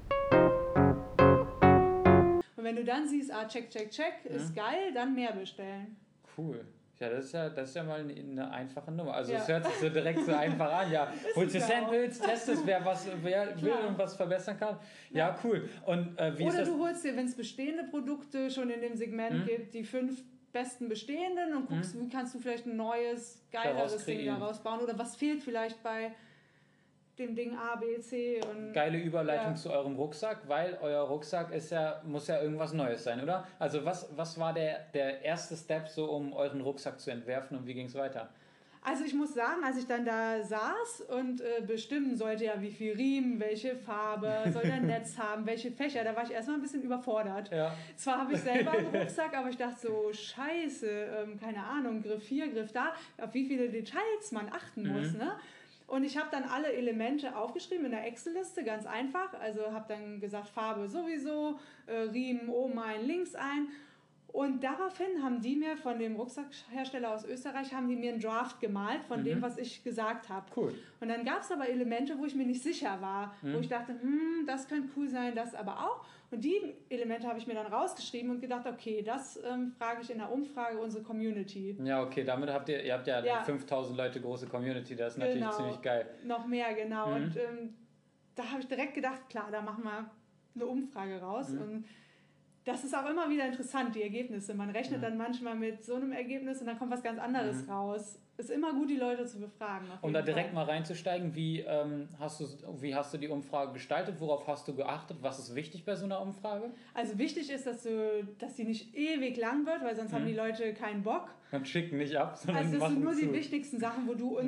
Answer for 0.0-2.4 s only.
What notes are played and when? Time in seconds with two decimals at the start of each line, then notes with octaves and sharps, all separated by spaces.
0.11 C#5
0.32 C3 F3 C4 D#4 C5
0.76 F#2 C#3 F#3
1.19 F#2 C#3 F#3 C5
1.62 F#2 C#3 F#3 F#4
2.05 F#2 C#3 F#3 F4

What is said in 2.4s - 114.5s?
Und wenn du dann siehst, ah, check, check, check, ist mhm. geil, dann mehr bestellen. Cool. Ja, das ist ja, das ist ja mal eine, einfache Nummer. Also es hört sich so direkt so einfach an. Ja, holst du Samples, testest, wer was wer will und was verbessern kann. Ja, ja cool. Und, äh, Oder du holst dir, wenn es bestehende Produkte schon in dem Segment hm? gibt, die fünf besten bestehenden und guckst, hm? wie kannst du vielleicht ein neues, geileres Ding daraus bauen oder was fehlt vielleicht bei dem Ding A, B, C und. Geile Überleitung ja. zu eurem Rucksack, weil euer Rucksack ist ja, muss ja irgendwas Neues sein, oder? Also was, was war der, der erste Step so, um euren Rucksack zu entwerfen und wie ging es weiter? Also ich muss sagen, als ich dann da saß und äh, bestimmen sollte, ja, wie viel Riemen, welche Farbe, soll der Netz haben, welche Fächer, da war ich erstmal ein bisschen überfordert. Ja. Zwar habe ich selber einen Rucksack, aber ich dachte so, scheiße, ähm, keine Ahnung, Griff hier, Griff da, auf wie viele Details man achten mhm. muss, ne? Und ich habe dann alle Elemente aufgeschrieben in der Excel-Liste, ganz einfach. Also habe dann gesagt, Farbe sowieso, äh, Riemen oben ein, links ein. Und daraufhin haben die mir von dem Rucksackhersteller aus Österreich, haben die mir einen Draft gemalt von mhm. dem, was ich gesagt habe. Cool. Und dann gab es aber Elemente, wo ich mir nicht sicher war, mhm. wo ich dachte, hm, das könnte cool sein, das aber auch. Und die Elemente habe ich mir dann rausgeschrieben und gedacht, okay, das ähm, frage ich in der Umfrage unsere Community. Ja, okay, damit habt ihr, ihr habt ja, ja. 5000 Leute große Community, das ist genau. natürlich ziemlich geil. Noch mehr, genau. Mhm. Und ähm, da habe ich direkt gedacht, klar, da machen wir eine Umfrage raus. Mhm. Und das ist auch immer wieder interessant, die Ergebnisse. Man rechnet mhm. dann manchmal mit so einem Ergebnis und dann kommt was ganz anderes mhm. raus ist immer gut, die Leute zu befragen. Um da direkt Fall. mal reinzusteigen, wie, ähm, hast du, wie hast du die Umfrage gestaltet? Worauf hast du geachtet? Was ist wichtig bei so einer Umfrage? Also wichtig ist, dass, du, dass die nicht ewig lang wird, weil sonst mhm. haben die Leute keinen Bock. Und schicken nicht ab, sondern Also dass du nur zu. die wichtigsten Sachen, wo du mhm.